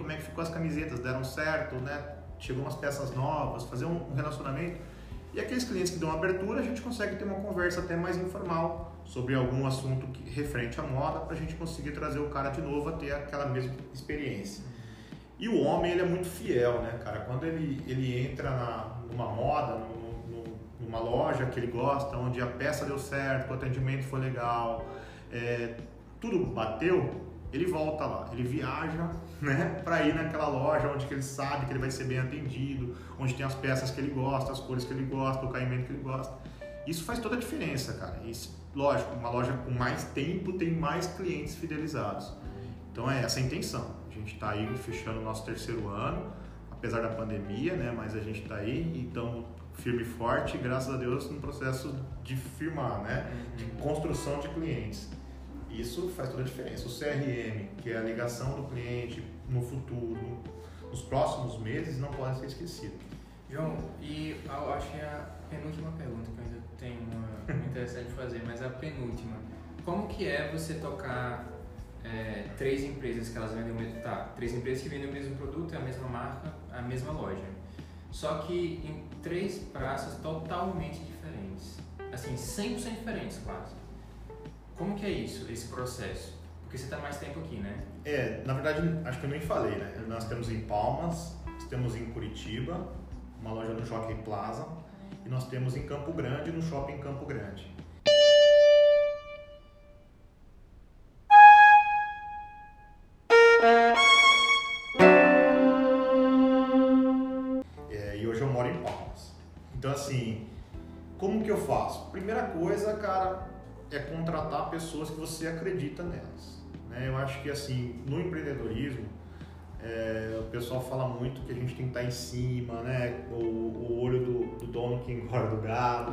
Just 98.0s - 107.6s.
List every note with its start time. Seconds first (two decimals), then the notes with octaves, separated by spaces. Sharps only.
98.07 D5
101.31 G#5
103.30 A#4
103.62 A#3
103.97 C#6
104.99 F#3 C4 D4 E5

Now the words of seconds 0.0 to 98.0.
Como é que ficou as camisetas? Deram certo, né? Chegou umas peças novas, fazer um relacionamento. E aqueles clientes que dão abertura, a gente consegue ter uma conversa até mais informal sobre algum assunto que, referente à moda, para a gente conseguir trazer o cara de novo a ter aquela mesma experiência. E o homem, ele é muito fiel, né, cara? Quando ele, ele entra na, numa moda, no, no, numa loja que ele gosta, onde a peça deu certo, o atendimento foi legal, é, tudo bateu, ele volta lá, ele viaja, né, para ir naquela loja onde que ele sabe que ele vai ser bem atendido, onde tem as peças que ele gosta, as cores que ele gosta, o caimento que ele gosta. Isso faz toda a diferença, cara. Isso, lógico, uma loja com mais tempo tem mais clientes fidelizados. Então é essa a intenção. A gente está aí fechando o nosso terceiro ano, apesar da pandemia, né? Mas a gente está aí, então firme e forte, graças a Deus, no processo de firmar, né? De construção de clientes. Isso faz toda a diferença. O CRM, que é a ligação do cliente no futuro, nos próximos meses, não pode ser esquecido. João, e eu acho que a penúltima pergunta que eu ainda tenho uma interessante de fazer, mas a penúltima. Como que é você tocar é, três empresas que elas vendem o mesmo. Tá, três empresas que vendem o mesmo produto, é a mesma marca, a mesma loja. Só que em três praças totalmente diferentes. Assim, 100% diferentes quase. Como que é isso, esse processo? Porque você está mais tempo aqui, né? É, na verdade, acho que eu nem falei, né? Nós temos em Palmas, temos em Curitiba, uma loja no Jockey Plaza, e nós temos em Campo Grande, no Shopping Campo Grande.